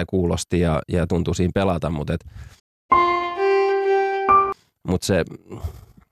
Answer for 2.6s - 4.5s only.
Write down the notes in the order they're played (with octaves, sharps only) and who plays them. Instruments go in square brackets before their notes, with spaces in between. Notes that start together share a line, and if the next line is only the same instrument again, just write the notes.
[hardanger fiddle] F4 [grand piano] C6
[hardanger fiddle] G4
G4
[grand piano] D6